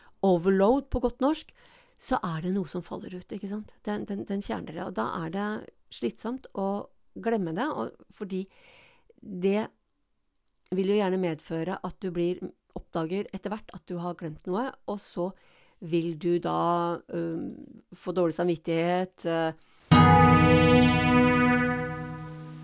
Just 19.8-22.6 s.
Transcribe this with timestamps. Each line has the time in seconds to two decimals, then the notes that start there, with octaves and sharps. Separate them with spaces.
19.92 A#1 F#2 D#3 E3 B3 D#4 G#4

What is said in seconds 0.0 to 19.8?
overload på godt norsk, så er det noe som faller ut, ikke sant. Den, den, den fjerner det. Og da er det slitsomt å glemme det, fordi det vil jo gjerne medføre at du blir oppdager etter hvert at du har glemt noe, og så vil du da um, få dårlig samvittighet. Uh,